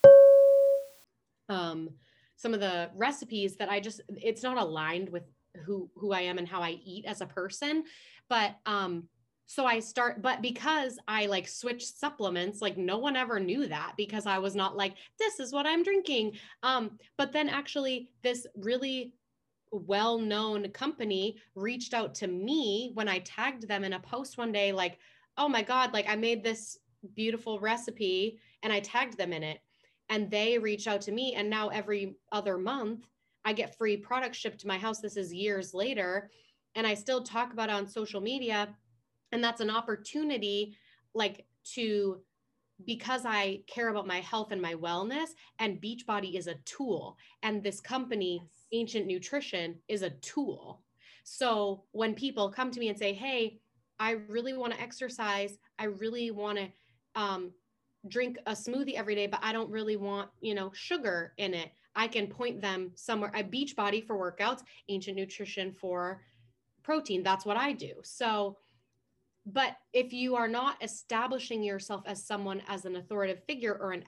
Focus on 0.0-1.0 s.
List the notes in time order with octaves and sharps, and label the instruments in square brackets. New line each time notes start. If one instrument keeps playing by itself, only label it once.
[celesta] C#5